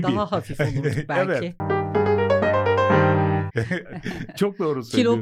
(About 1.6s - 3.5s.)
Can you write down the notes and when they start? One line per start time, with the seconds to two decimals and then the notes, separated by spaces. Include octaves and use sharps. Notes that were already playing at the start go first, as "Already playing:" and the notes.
Already playing: G2 D#3 G3
1.70 G4
1.95 G2 G3 G#4
2.06 G#4
2.18 A#4
2.30 C#5
2.42 G2 G3 D#5
2.54 C5
2.66 A#4
2.77 C5
2.90 G2 D#3 G3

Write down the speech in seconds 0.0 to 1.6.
Daha hafif olurduk belki.